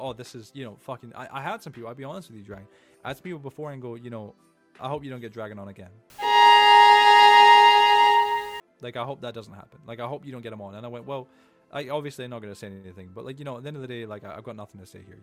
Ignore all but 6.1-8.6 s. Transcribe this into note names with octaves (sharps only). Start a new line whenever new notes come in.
G#4 A#5